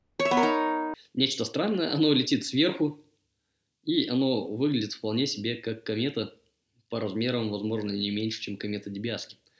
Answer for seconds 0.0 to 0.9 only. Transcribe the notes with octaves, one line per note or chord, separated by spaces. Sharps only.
C#5
E5
B3
A#4
D#4